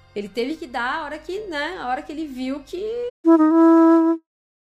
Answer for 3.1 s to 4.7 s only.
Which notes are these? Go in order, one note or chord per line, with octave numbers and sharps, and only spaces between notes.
E4
D#4
E4